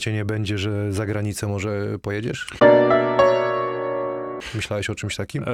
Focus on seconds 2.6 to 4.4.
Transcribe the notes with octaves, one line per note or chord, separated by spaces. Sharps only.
B2 A#3 D4 D5
E5
C#5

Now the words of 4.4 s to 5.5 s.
Myślałeś o czymś takim?